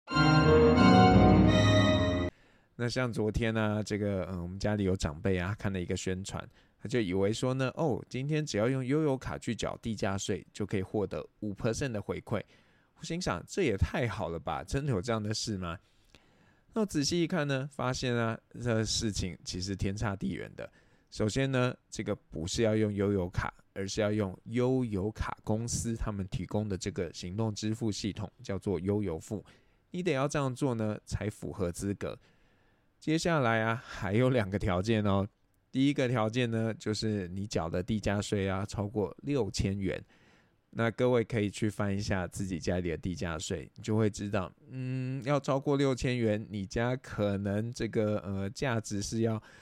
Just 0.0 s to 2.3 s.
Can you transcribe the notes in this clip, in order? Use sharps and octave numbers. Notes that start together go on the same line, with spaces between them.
C2 D3 D#3 C4 C5 F6
E2 A#2 D3 D#3 A#3
A1 F#2 C5 F#5 F6
B1 G2 D#3 F3
G#2 C#4 D#5 A#6 B6
F2